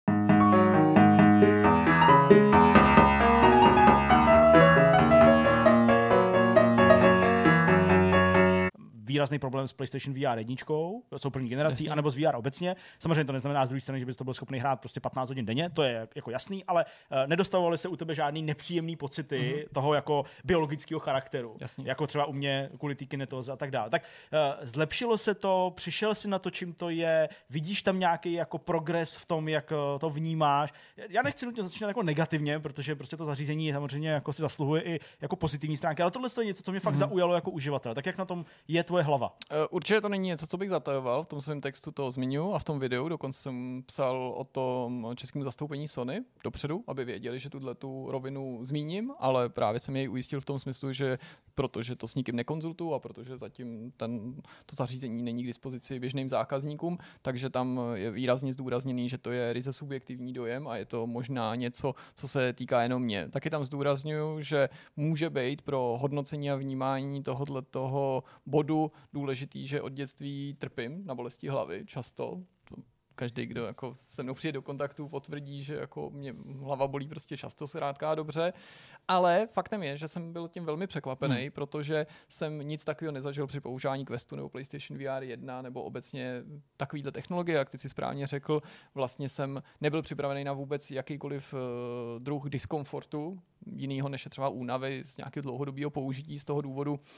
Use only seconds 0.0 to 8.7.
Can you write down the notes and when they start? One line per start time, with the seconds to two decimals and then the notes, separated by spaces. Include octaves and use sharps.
0.08 G#2
0.29 G#2
0.40 C#6
0.52 F#3
0.74 D#3
0.96 G#2
1.19 G#2
1.42 G#3
1.64 E2
1.87 E3
2.01 A#5
2.08 C#3 B5
2.30 G#3
2.53 E2
2.75 C#2
2.97 C#2
3.20 A#3
3.42 B2 A#5
3.52 G#5
3.62 C#2 A#5
3.77 G#5
3.87 C#2
4.09 D#2 F#5
4.27 E5
4.33 D#2
4.43 E5
4.54 E3 B4
4.61 C#5
4.76 C#3 E5
4.93 F#5
4.99 D#2
5.11 E5
5.21 D#2
5.27 C#5
5.44 A#2 C#5
5.66 A#2 D#5
5.88 A#3 C#5
6.10 F#3 B4
6.33 A#2 C#5
6.56 A#2 D#5
6.78 F#2 C#5
6.90 D#5
7.01 F#2 C#5
7.22 A#3
7.45 E3
7.68 F#2
7.89 F#2
8.12 F#2 C#5
8.34 F#2